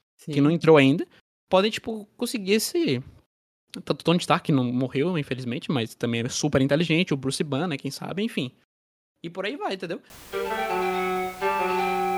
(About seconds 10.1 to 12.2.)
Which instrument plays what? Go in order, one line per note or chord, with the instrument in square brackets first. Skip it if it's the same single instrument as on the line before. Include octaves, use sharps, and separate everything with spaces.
[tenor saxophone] G3 [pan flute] A#4
[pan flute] A5
[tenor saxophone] A3
[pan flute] G5
[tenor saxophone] F#3 [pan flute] A5
[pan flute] G5
F#5
[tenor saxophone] G3 [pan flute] A5
[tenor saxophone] F#3
[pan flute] A5
G5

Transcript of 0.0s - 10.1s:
Sim. Que não entrou ainda, podem, tipo, conseguir esse... Tanto Tony Stark, que não morreu, infelizmente, mas também é super inteligente, o Bruce Banner, quem sabe, enfim. E por aí vai, entendeu?